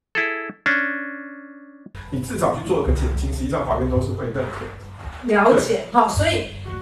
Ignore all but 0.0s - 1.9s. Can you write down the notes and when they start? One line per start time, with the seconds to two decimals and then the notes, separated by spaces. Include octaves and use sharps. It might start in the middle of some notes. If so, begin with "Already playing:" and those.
0.15 E4 G#4 A4
0.66 C#4 D4